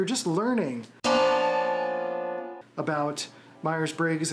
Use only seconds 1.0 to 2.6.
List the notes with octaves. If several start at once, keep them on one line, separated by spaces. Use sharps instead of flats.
F3 A#3 B3 C#4 D4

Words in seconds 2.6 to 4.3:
about Myers-Briggs